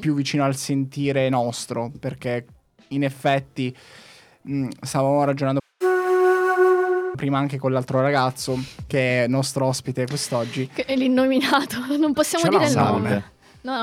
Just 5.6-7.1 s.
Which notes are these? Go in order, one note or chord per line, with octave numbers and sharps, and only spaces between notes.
F#4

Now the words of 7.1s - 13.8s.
prima anche con l'altro ragazzo che è nostro ospite quest'oggi. Che è l'innominato. Non possiamo Ce dire il nome. nome? No,